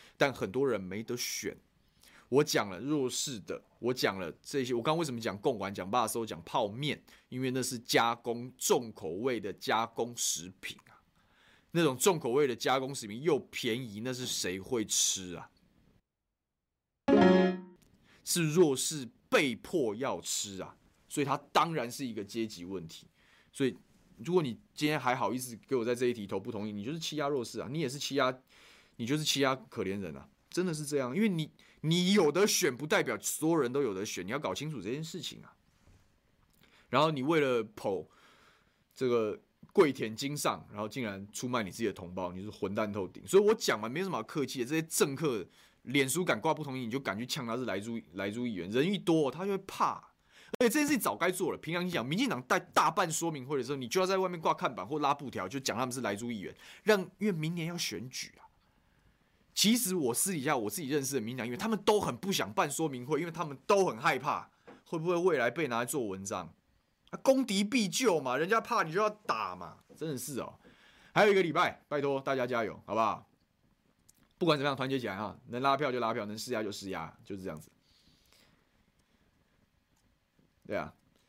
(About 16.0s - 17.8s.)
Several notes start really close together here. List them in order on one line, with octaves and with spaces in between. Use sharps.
C#4 G#3 F4 F#3